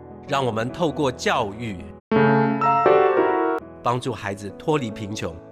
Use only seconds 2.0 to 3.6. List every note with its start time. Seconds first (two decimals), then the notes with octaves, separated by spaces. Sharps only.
2.11 C#3 A3
2.61 F5 A#5 E6
2.86 F#4 G4 A4 C5 D5
3.17 E4 F#4 A#4